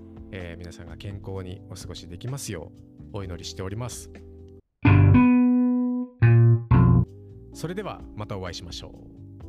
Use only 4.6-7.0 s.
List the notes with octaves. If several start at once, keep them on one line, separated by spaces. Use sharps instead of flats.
G1 G2 B2 D4
B3
A#2
B1 F2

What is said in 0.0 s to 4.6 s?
えー、皆さんが健康にお過ごしできますようお祈りしております。